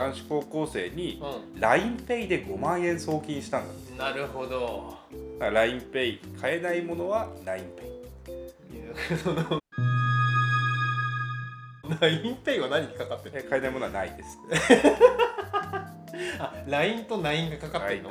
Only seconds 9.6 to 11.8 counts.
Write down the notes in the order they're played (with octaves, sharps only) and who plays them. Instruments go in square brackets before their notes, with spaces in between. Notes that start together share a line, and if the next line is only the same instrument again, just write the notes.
[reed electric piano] B2 [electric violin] D#6 G#6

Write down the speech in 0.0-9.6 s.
男子高校生に う LINEPay で5万円送金したんだんなるほど。LINEPay 買えないものは LINEPay その